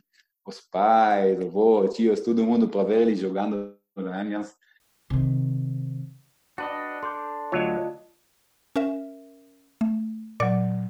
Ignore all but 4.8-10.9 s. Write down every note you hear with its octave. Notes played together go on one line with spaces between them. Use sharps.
C3 D#3
D4 F#4 B4 D#5
A4 C6 D6 G6
D2 F#3 F4 C#5 D#5
C#4 A#4 E5
A3
A#2 F#3 D5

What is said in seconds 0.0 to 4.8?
os pais, avô, tios, todo mundo para ver ele jogando na Allianz.